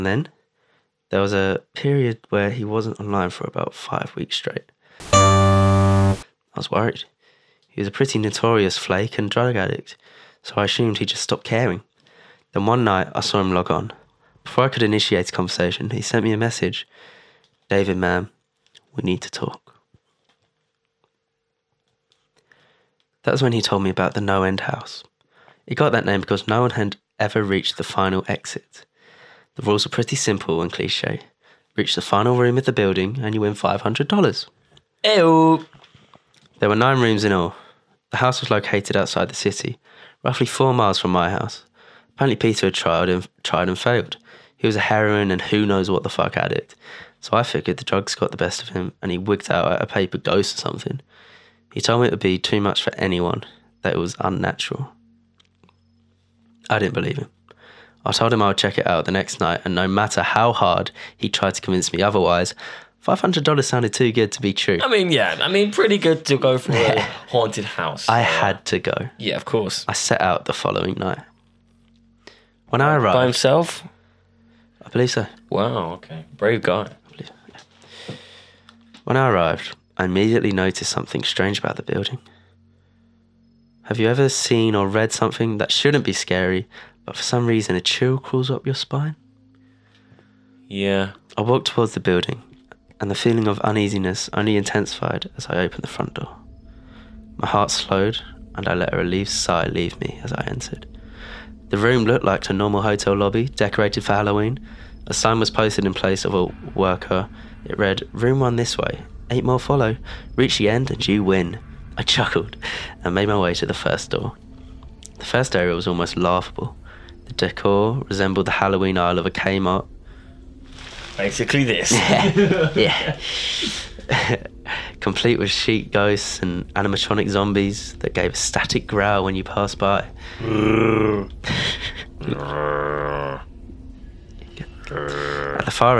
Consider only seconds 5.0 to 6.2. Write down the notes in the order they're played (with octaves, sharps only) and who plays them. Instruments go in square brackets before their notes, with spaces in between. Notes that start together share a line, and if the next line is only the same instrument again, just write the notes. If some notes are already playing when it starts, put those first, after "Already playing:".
[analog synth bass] G2 [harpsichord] D5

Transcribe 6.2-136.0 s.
I was worried. He was a pretty notorious flake and drug addict, so I assumed he just stopped caring. Then one night I saw him log on. Before I could initiate a conversation, he sent me a message David, ma'am, we need to talk. That was when he told me about the No End House. He got that name because no one had ever reached the final exit. The rules were pretty simple and cliche. Reach the final room of the building and you win $500. Ew. There were nine rooms in all. The house was located outside the city, roughly four miles from my house. Apparently, Peter had tried and, tried and failed. He was a heroin and who knows what the fuck addict. So I figured the drugs got the best of him and he wigged out at a paper dose or something. He told me it would be too much for anyone, that it was unnatural. I didn't believe him. I told him I would check it out the next night, and no matter how hard he tried to convince me otherwise, $500 sounded too good to be true. I mean, yeah. I mean, pretty good to go for a haunted house. I Yeah. had to go. Yeah, of course. I set out the following night. When I arrived, By himself. I believe so. Wow, okay. Brave guy. When I arrived, I immediately noticed something strange about the building. Have you ever seen or read something that shouldn't be scary, but for some reason a chill crawls up your spine? Yeah. I walked towards the building, and the feeling of uneasiness only intensified as I opened the front door. My heart slowed, and I let a relieved sigh leave me as I entered. The room looked like a normal hotel lobby, decorated for Halloween. A sign was posted in place of a worker. It read, Room one this way, eight more follow. Reach the end and you win. I chuckled and made my way to the first door. The first area was almost laughable. The decor resembled the Halloween aisle of a Kmart, Basically this. yeah. Complete with sheet ghosts and animatronic zombies that gave a static growl when you passed by. At the far